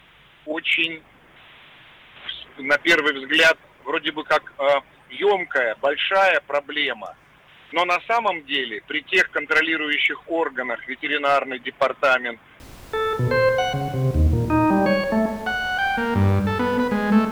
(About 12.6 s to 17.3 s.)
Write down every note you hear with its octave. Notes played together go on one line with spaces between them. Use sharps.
A4
B2
C5
F#5
C#3
C3
D#2
A#2
D#4
G3
C#5
A3
F#5
G5
A#3
G2
A4
B3
B4
G#3
A3